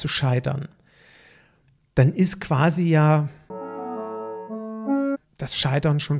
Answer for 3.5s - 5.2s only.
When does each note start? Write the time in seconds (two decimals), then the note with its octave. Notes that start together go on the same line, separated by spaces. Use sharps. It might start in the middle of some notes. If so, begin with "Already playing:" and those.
Already playing: A2 F#3
3.59 C#4
3.77 B3
3.95 A3
4.49 A3
4.86 C#4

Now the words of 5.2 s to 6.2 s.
das Scheitern schon